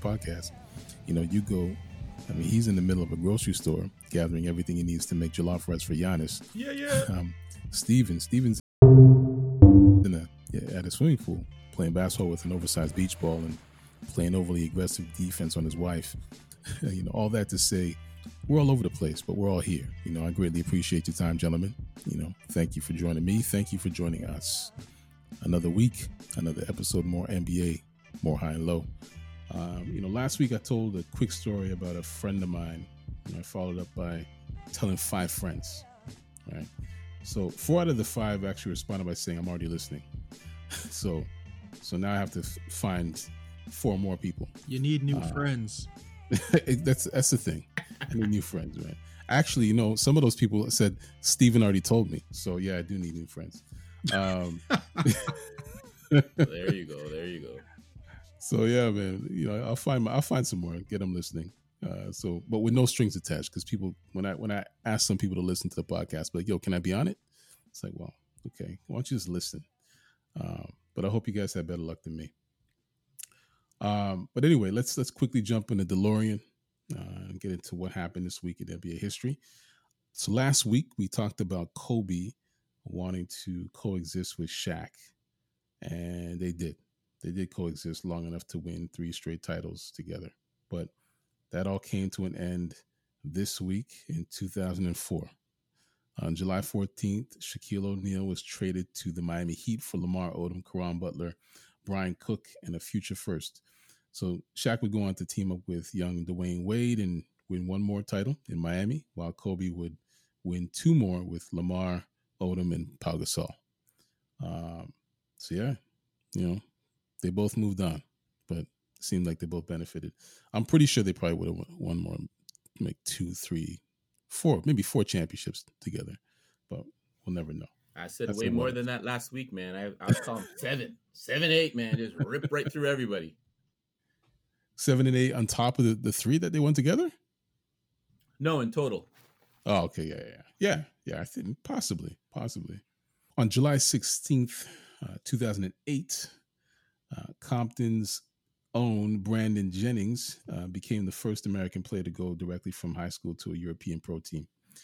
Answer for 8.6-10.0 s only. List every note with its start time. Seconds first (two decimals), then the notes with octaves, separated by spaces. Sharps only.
8.82 C3
9.62 G2